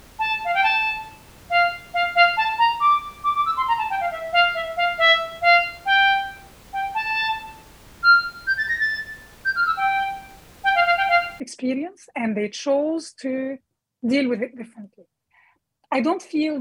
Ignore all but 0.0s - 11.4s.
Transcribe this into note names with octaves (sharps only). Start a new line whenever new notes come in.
A5
F5
G5
A5
F5
F5
F5
A5
A#5
D6
D6
D6
E6
C6
A#5
A5
G5
F5
E5
F5
E5
F5
E5
F5
G5
G5
A5
F6
G6
A6
A#6
A6
G6
F6
E6
G5
G5
F5
F5
G5
F5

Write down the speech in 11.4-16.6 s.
experience and they chose to deal with it differently. I don't feel